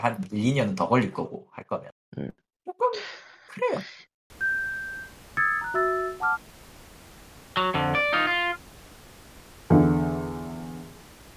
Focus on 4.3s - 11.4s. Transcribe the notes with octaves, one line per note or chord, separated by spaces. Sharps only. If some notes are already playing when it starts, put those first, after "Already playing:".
G6
D#6 E6 G#6 A6 C#7
A#5 F#6
F#4 E5 E6 A6
F#5 A5 D6 F6
F#3
F2 D3
D5
D#4 F4
F4
E2 D3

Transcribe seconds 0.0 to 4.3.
한 1, 2년은 더 걸릴 거고 할 거면 음. 조금 그래요.